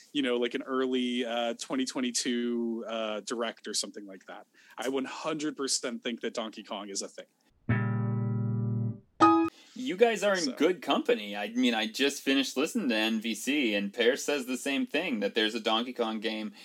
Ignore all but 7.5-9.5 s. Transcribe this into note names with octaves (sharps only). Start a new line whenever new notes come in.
A#2 C#3 G3
E4 G#5 D#6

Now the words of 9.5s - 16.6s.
You guys are in So- good company. I mean, I just finished listening to NVC, and Peer says the same thing that there's a Donkey Kong game.